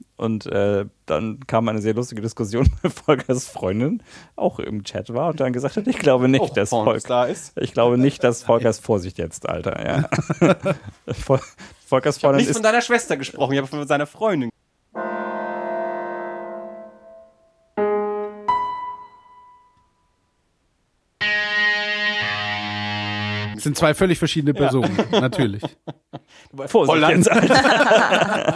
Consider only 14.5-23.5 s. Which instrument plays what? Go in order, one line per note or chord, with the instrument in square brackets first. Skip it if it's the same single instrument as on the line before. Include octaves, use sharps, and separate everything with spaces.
[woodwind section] D#2 F3 G#3 A3 E5
[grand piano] G#3
B5
[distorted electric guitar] G#3
G#2